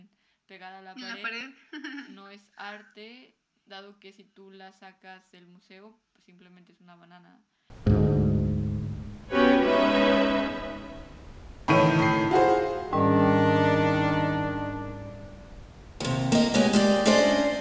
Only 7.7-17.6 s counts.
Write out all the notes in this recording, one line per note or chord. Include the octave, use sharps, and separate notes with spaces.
D2 G#2
B3 C#4 F#4 G4 B4 C#5
G#3 B3 C#4 D#4 B4 E5
A2 D#3 E3 C#5 D#7
A2 C7
F4 F#4 G#4 C5
G#2 D#3 G3 C#4 D4
D#2 C3
A#3 D#5
G#3 B3 G4 C#5 G#5
G#3 G4 D5
C#4 D4 E4 C5 D5 D#5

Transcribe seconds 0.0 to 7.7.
pegada a la pared, no es arte, dado que si tú la sacas del museo, pues simplemente es una banana.